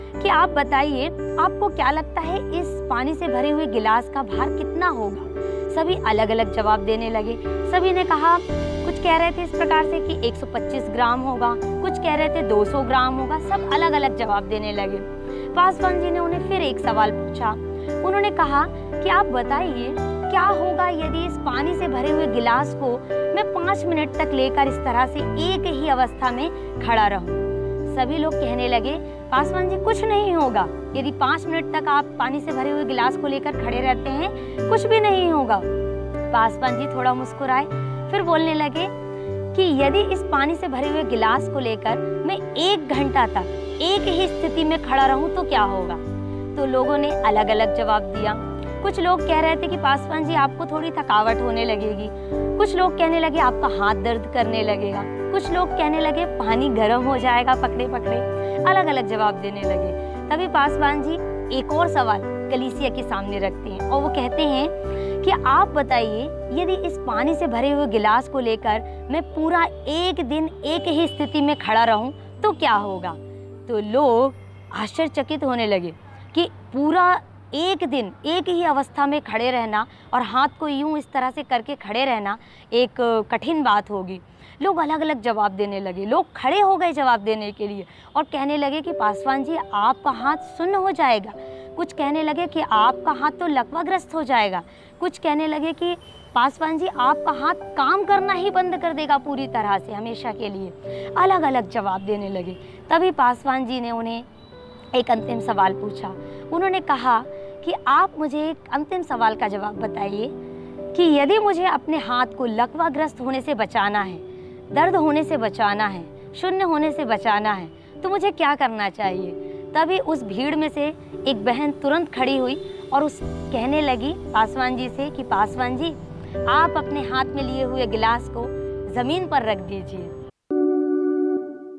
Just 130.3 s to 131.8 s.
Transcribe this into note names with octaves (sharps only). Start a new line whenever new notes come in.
D4 F#4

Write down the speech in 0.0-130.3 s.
कि आप बताइए, आपको क्या लगता है इस पानी से भरे हुए गिलास का भार कितना होगा? सभी अलग अलग जवाब देने लगे। सभी ने कहा, कुछ कह रहे थे इस प्रकार से कि 125 ग्राम होगा, कुछ कह रहे थे 200 ग्राम होगा, सब अलग अलग जवाब देने लगे। पासवान जी ने उन्हें फिर एक सवाल पूछा। उन्होंने कहा कि आप बताइए क्या होगा यदि इस पानी से भरे हुए गिलास को मैं पाँच मिनट तक लेकर इस तरह से एक ही अवस्था में खड़ा रहूँ? सभी लोग कहने लगे, पासवान जी, कुछ नहीं होगा। यदि पाँच मिनट तक आप पानी से भरे हुए गिलास को लेकर खड़े रहते हैं, कुछ भी नहीं होगा। पासवान जी थोड़ा मुस्कुराए, फिर बोलने लगे कि यदि इस पानी से भरे हुए गिलास को लेकर मैं एक घंटा तक एक ही स्थिति में खड़ा रहूँ तो क्या होगा? तो लोगों ने अलग अलग जवाब दिया कुछ लोग कह रहे थे कि पासवान जी, आपको थोड़ी थकावट होने लगेगी। कुछ लोग कहने लगे, आपका हाथ दर्द करने लगेगा। कुछ लोग कहने लगे, पानी गर्म हो जाएगा पकड़े पकड़े अलग अलग जवाब देने लगे। तभी पासवान जी एक और सवाल कलीसिया के सामने रखते हैं और वो कहते हैं कि आप बताइए, यदि इस पानी से भरे हुए गिलास को लेकर मैं पूरा एक दिन एक ही स्थिति में खड़ा रहूँ तो क्या होगा? तो लोग आश्चर्यचकित होने लगे कि पूरा एक दिन, एक ही अवस्था में खड़े रहना और हाथ को यूँ इस तरह से करके खड़े रहना एक कठिन बात होगी। लोग अलग अलग जवाब देने लगे। लोग खड़े हो गए जवाब देने के लिए और कहने लगे कि, पासवान जी, आपका हाथ सुन्न हो जाएगा। कुछ कहने लगे कि, आपका हाथ तो लकवाग्रस्त हो जाएगा। कुछ कहने लगे कि, पासवान जी, आपका हाथ काम करना ही बंद कर देगा पूरी तरह से हमेशा के लिए। अलग अलग जवाब देने लगे। तभी पासवान जी ने उन्हें एक अंतिम सवाल पूछा। उन्होंने कहा कि आप मुझे एक अंतिम सवाल का जवाब बताइए कि यदि मुझे अपने हाथ को लकवाग्रस्त होने से बचाना है, दर्द होने से बचाना है, शून्य होने से बचाना है तो मुझे क्या करना चाहिए? तभी उस भीड़ में से एक बहन तुरंत खड़ी हुई और उस कहने लगी पासवान जी से कि, पासवान जी, आप अपने हाथ में लिए हुए गिलास को ज़मीन पर रख दीजिए।